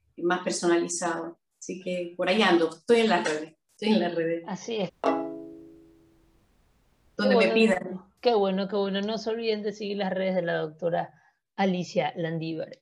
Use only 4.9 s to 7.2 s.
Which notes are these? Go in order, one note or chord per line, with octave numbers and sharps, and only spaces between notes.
C#3 E3 E5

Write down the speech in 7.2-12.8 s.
Donde me pidan. Qué bueno, qué bueno. No se olviden de seguir las redes de la doctora Alicia Landívar.